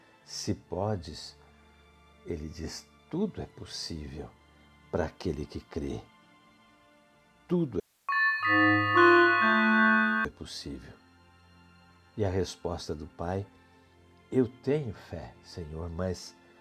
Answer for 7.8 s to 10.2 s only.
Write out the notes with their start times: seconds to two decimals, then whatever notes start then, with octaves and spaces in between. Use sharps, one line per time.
8.09 C#6 A6
8.43 G#2 D#6 B6
8.96 F4 C#6 F#6
9.42 A3 G6